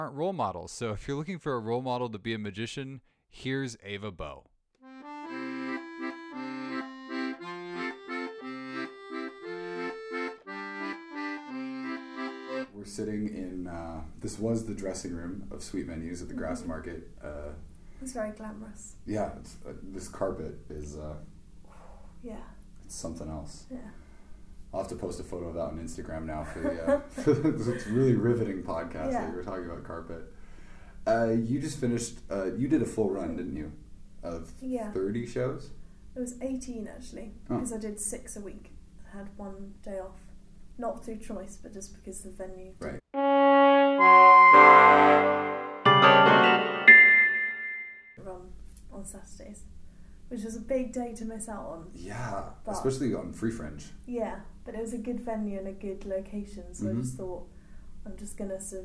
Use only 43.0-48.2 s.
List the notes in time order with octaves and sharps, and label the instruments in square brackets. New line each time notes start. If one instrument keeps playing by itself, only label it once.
[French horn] C#4
[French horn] F#3 [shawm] C6
[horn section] G2 C4 [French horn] D3
[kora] C#3 G3 [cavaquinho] D6 [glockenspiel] A6 C7 F#7
[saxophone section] C3 D#3 C#5 [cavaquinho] A5 D6 D#6 [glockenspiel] F6
[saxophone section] A3 F#4 [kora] A#3 D#4 [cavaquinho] C5 C6
[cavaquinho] B4 [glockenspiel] B6 E7 F7
[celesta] A6 C7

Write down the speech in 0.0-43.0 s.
aren't role models. So if you're looking for a role model to be a magician, here's Ava Bow. We're sitting in. Uh, this was the dressing room of Sweet Venues at the Grass mm-hmm. Market. Uh, it's very glamorous. Yeah, uh, this carpet is. Uh, something else. Yeah. I'll have to post a photo of that on Instagram now for the uh, it's really riveting podcast yeah. that you were talking about carpet. Uh, you just finished. Uh, you did a full run, didn't you? Of yeah. thirty shows. It was eighteen actually, because oh. I did six a week. I had one day off, not through choice, but just because the venue didn't